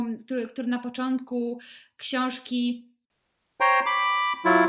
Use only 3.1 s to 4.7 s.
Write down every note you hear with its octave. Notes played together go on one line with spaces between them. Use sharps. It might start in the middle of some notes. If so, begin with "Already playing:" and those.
C5 C#5 G5 A#5 C6
B5 D6
F#3 E4 F4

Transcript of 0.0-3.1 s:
który, który na początku książki